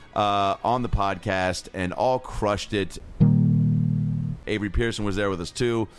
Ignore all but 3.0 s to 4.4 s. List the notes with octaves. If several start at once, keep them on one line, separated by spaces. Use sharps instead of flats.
A#2 D#3 G3 A#3